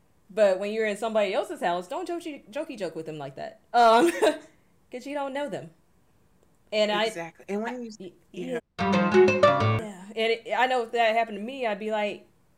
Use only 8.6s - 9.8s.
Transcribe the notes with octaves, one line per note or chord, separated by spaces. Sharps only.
F2 G3
D#3 F3 C5
G#3 F#4
C5
C#3 D5
A2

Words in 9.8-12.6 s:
yeah, and it, I know if that happened to me, I'd be like,